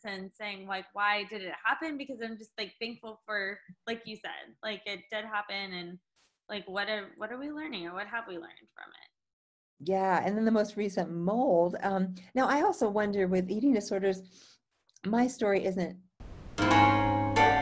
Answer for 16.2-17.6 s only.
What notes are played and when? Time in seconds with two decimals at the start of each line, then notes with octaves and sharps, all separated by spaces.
16.58 G#2 C4 E4 F5
16.71 C#4 C5 C#5 F#5 G#5 A#5
17.36 G4 A4 D5 F5 F#5